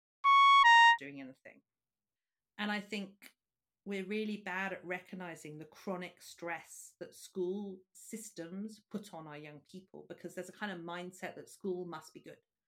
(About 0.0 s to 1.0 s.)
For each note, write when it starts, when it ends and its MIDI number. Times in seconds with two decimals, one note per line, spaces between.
0.25 0.60 85
0.65 0.92 82